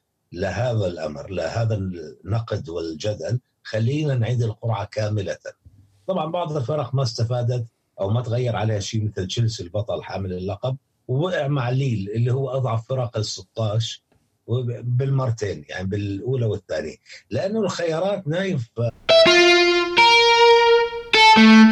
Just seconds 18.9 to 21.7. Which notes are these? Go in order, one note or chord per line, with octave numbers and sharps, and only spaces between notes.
E5
F4
A#4
A4
A3